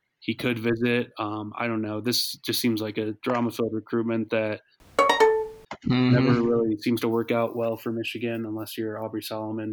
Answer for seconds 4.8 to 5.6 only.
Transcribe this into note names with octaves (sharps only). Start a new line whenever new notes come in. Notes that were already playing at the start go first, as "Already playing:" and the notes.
C#5
A#5
A4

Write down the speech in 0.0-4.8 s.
he could visit. Um, I don't know. This just seems like a drama filled recruitment that